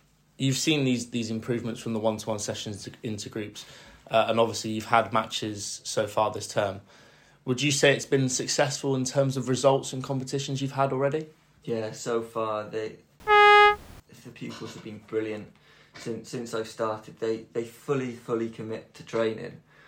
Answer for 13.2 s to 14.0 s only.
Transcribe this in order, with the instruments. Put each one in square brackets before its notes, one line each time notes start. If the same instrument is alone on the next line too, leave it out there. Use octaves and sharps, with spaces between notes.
[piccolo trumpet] G#4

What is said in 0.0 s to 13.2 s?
you've seen these these improvements from the one to one sessions to, into groups, uh, and obviously you've had matches so far this term. Would you say it's been successful in terms of results and competitions you've had already? Yeah, so far they